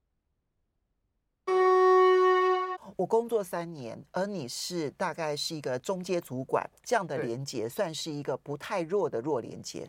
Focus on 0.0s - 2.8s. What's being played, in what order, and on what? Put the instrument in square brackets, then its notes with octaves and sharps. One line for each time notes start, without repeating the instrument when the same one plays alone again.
[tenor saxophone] F#4